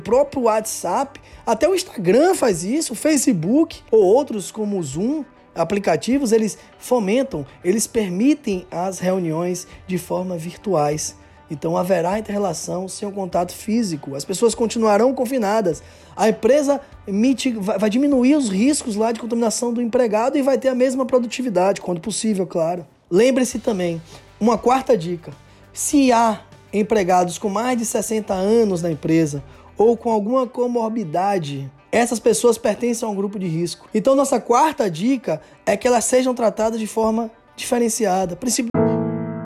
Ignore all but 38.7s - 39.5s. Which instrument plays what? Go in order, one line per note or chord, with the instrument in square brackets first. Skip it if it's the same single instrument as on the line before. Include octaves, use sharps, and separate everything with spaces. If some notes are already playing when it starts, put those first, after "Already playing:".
[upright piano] A2 E3 A#3 E4 A4